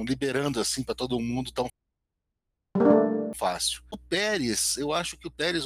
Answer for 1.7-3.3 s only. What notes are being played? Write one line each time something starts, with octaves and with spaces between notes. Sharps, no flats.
G3 A3 A#3 D4